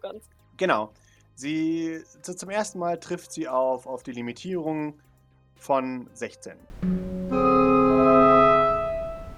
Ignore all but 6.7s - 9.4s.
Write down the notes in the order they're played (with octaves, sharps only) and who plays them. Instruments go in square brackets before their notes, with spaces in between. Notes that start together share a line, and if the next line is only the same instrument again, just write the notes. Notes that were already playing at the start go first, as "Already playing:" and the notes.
[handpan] F#3
[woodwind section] D3 G#4 D#6 [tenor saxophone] C4
[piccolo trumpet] E5